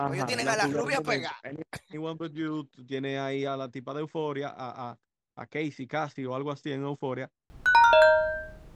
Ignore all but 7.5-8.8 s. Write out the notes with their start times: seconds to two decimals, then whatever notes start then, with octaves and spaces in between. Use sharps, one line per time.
7.66 F#6
7.75 A#5
7.84 F6
7.93 D#5
8.02 G6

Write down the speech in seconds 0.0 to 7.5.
Ellos Ajá, tienen a la rubia pegada. Anyone But You, tú tienes ahí a la tipa de Euforia, a, a, a Casey, Cassie o algo así en Euforia.